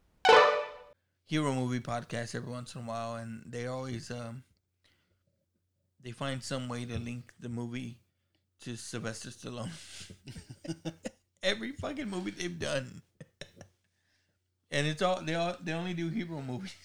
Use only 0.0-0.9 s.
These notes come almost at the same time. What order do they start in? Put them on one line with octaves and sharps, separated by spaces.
F#5 A4 B4 D5